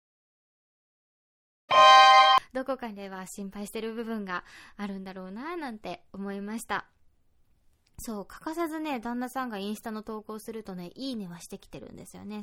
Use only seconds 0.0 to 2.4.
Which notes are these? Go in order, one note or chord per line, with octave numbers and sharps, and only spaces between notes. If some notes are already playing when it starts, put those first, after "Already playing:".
D#5 G5 C6